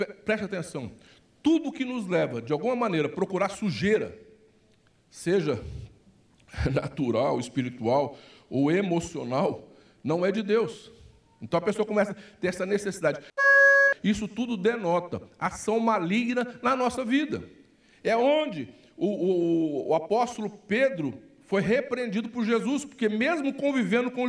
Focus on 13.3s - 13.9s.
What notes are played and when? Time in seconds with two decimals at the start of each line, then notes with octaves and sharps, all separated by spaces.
13.38 C#5